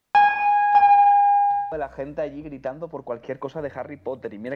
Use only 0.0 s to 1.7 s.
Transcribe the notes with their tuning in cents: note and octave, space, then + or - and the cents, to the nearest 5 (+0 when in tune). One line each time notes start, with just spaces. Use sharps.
G#5 -15
G#5 -40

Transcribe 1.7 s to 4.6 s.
de la gente allí gritando por cualquier cosa de Harry Potter. Y mira